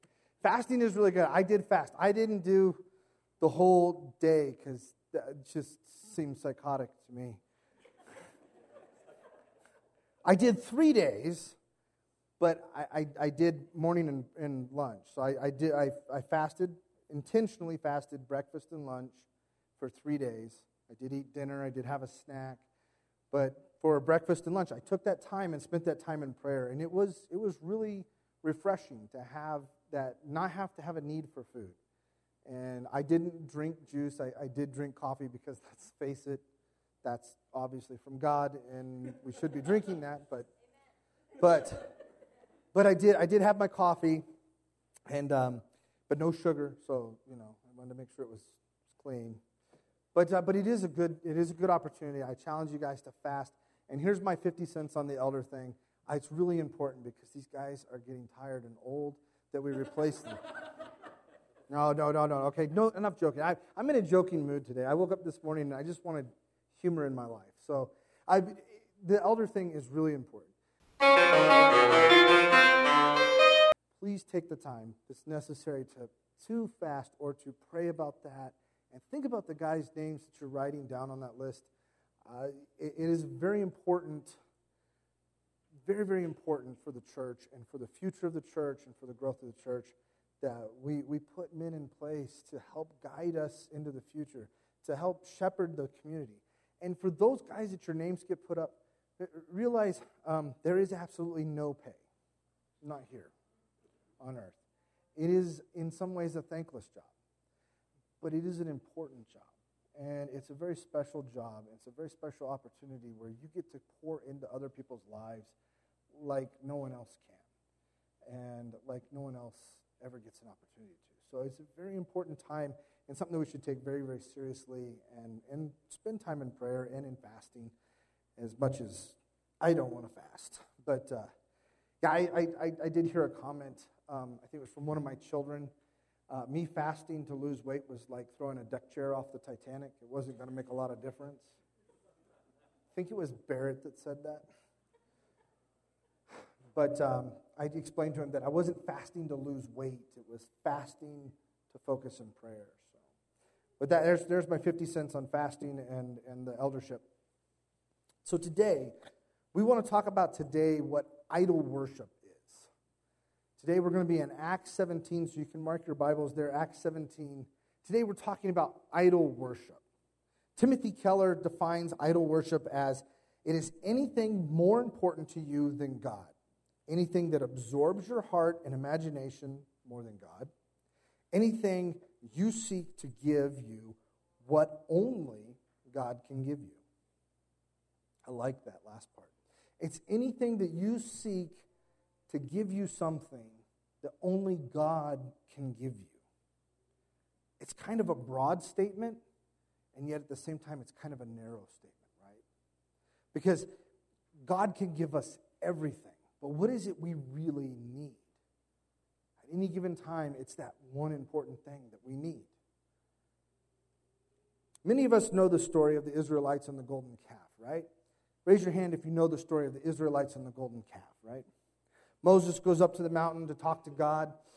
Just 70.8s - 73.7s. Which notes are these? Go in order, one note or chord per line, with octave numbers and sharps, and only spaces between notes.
C#4
F3
D#3
C#4
B2
E3
F4
F3
C4
D3
C5
D#5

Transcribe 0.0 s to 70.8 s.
Fasting is really good. I did fast. I didn't do the whole day because that just seems psychotic to me. I did three days, but I, I, I did morning and, and, lunch. So I, I, did, I, I fasted, intentionally fasted breakfast and lunch for three days. I did eat dinner, I did have a snack, but for breakfast and lunch, I took that time and spent that time in prayer, and it was it was really refreshing to have that, not have to have a need for food. And I didn't drink juice. I, I did drink coffee because let's face it, that's obviously from God, and we should be drinking that. But, but, but I did. I did have my coffee, and um, but no sugar. So you know, I wanted to make sure it was clean. But, uh, but it, is a good, it is a good opportunity. I challenge you guys to fast. And here's my 50 cents on the elder thing. It's really important because these guys are getting tired and old that we replace them. No, no, no, no. Okay, no, enough joking. I, am in a joking mood today. I woke up this morning and I just wanted humor in my life. So I, the elder thing is really important.